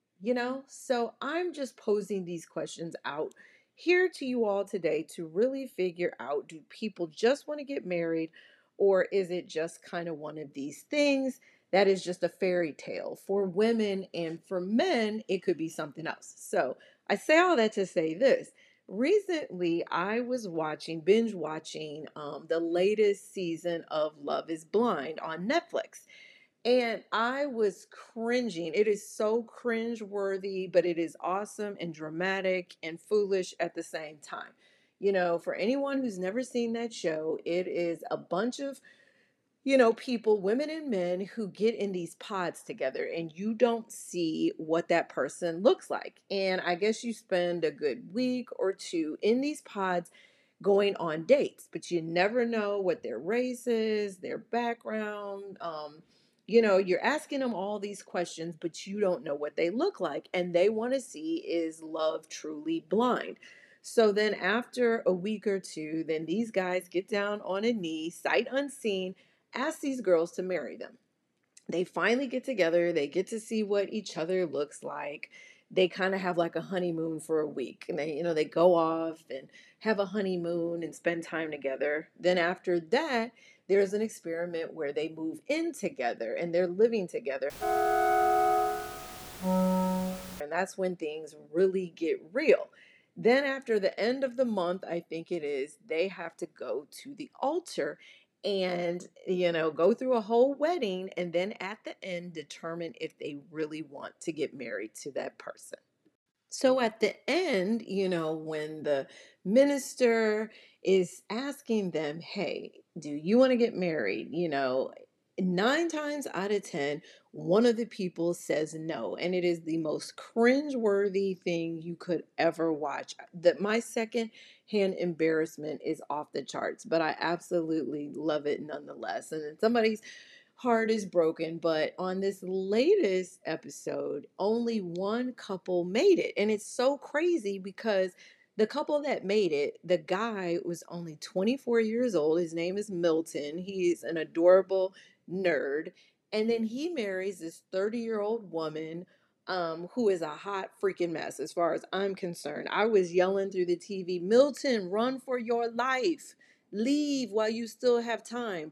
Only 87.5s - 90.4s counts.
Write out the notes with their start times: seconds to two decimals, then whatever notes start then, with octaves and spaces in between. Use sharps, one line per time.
87.61 F4 G#4 E5 F#5
89.41 F#3